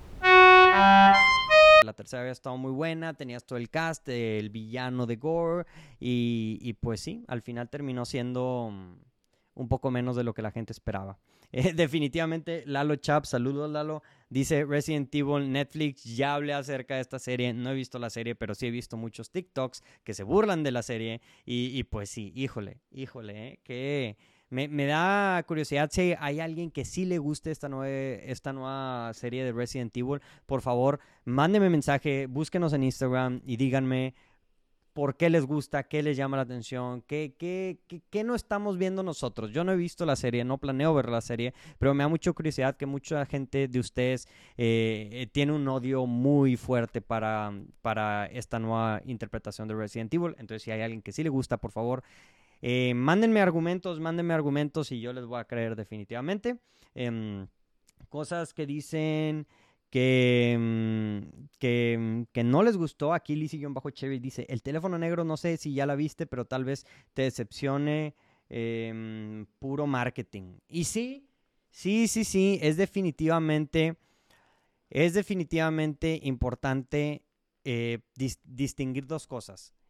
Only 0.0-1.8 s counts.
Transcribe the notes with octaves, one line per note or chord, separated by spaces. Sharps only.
F#4
G3
C6
D#5